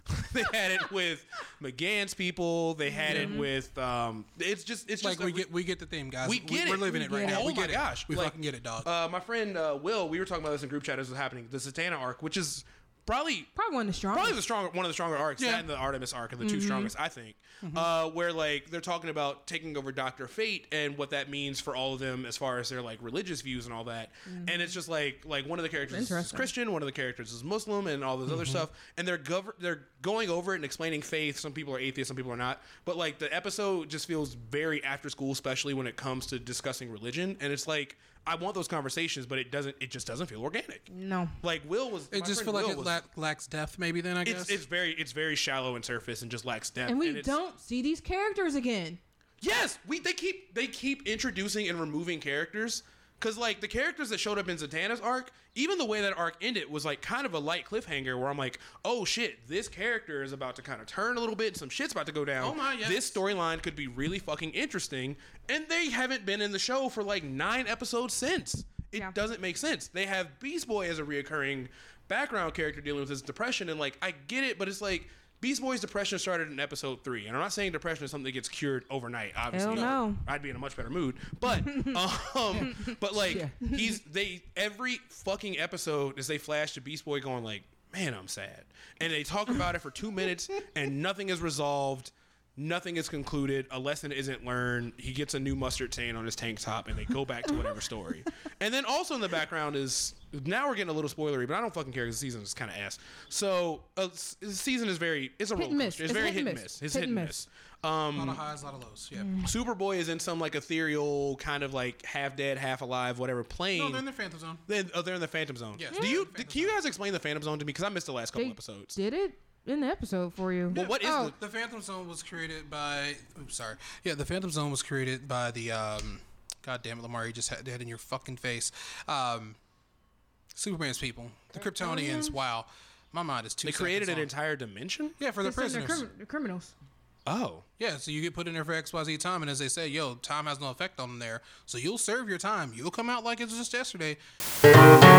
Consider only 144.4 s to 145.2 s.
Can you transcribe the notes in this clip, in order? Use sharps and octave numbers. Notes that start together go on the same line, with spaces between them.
D3
C3 D#3
D3 F#3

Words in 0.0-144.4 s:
they had it with McGann's people. They had it with um. It's just it's Like just we a- get we get the theme, guys. We get We're living it right get now. it. We Oh get my it. gosh, We like, fucking get it, dog. Uh, my friend uh, Will, we were talking about this in group chat This it was happening. The Zatanna arc, which is probably Probably one of the strongest. probably the stronger one of the stronger arcs. Yeah. that and the artemis arc are the Mm-hmm. two strongest i think. Uh, where like they're talking about taking over dr fate and what that means for all of them as far as their like religious views and all that. And it's just like like one of the characters is Mm-hmm. Christian one of the characters is muslim and all this other stuff. And they're gov- they're going over it and explaining faith. Some people are atheists some people are not. But like the episode just feels very after school especially when it comes to discussing religion. And it's like i want those conversations but it doesn't it just doesn't feel organic no. like will was it just friend feel like Will it was- lack, lacks depth, maybe. Then I guess it's, it's very it's very shallow and surface and just lacks depth. And we it's- don't see these characters again. Yes, we they keep they keep introducing and removing characters because like the characters that showed up in Zatanna's arc, even the way that arc ended was like kind of a light cliffhanger where I'm like, oh shit, this character is about to kind of turn a little bit and some shit's about to go down. Oh my, yes. This storyline could be really fucking interesting, and they haven't been in the show for like nine episodes since. It Yeah. doesn't make sense. They have Beast Boy as a reoccurring background character dealing with his depression, and like I get it, but it's like Beast Boy's depression started in episode three, and I'm not saying depression is something that gets cured overnight. Obviously, no. I'd be in a much better mood. But um, but like Yeah. he's they every fucking episode as they flash to Beast Boy going like, man, I'm sad, and they talk about it for two minutes, and nothing is resolved. Nothing is concluded. A lesson isn't learned. He gets a new mustard stain on his tank top, and they go back to whatever story. And then also in the background is now we're getting a little spoilery, but I don't fucking care because the season is kind of ass. So uh, the season is very it's a Hit roller and miss. coaster. It's, It's very hit and miss. miss. It's Hit hit and and miss. miss. Um, a lot of highs, a lot of lows. Yeah. Superboy is in some like ethereal kind of like half dead, half alive, whatever plane. No, they're in the Phantom Zone. Then- oh, they're in the Phantom Zone. Yes, Do you? in can you guys explain the Phantom Zone to me? Because I missed the last couple They episodes. did it in the episode for you. Well, what is oh, the? The Phantom Zone was created by. Oops, sorry. Yeah, the Phantom Zone was created by the. Um, God damn it, Lamar! You just had that in your fucking face. Um, Superman's people, the Kryptonians. Wow, my mind is too. They created an seconds entire dimension. Yeah, for the They said they're prisoners. crim- they're criminals. Oh, Yeah, so you get put in there for X Y Z time, and as they say, yo, time has no effect on them there. So you'll serve your time. You'll come out like it was just yesterday.